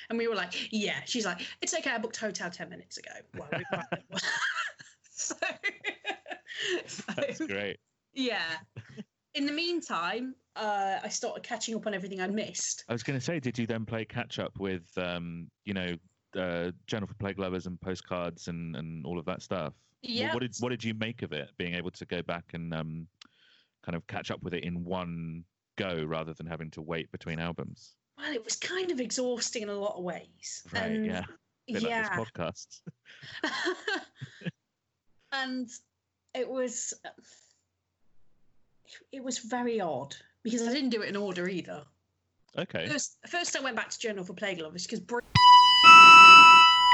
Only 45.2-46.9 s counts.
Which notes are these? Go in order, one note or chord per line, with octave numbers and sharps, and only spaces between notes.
B5
E6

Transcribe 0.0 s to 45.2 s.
And we were like, yeah. She's like, it's okay. I booked hotel 10 minutes ago. Well, so, That's so, great. yeah. In the meantime, uh, I started catching up on everything I'd missed. I was going to say, did you then play catch up with, um, you know, uh, Journal for Plague Lovers and postcards and, and all of that stuff? What- Yeah. What did What did you make of it? Being able to go back and um, kind of catch up with it in one go rather than having to wait between albums. Well, it was kind of exhausting in a lot of ways. Right. And yeah. Yeah. Like podcast. and it was it was very odd because I didn't do it in order either. Okay. First, first I went back to Journal for Plague Lovers because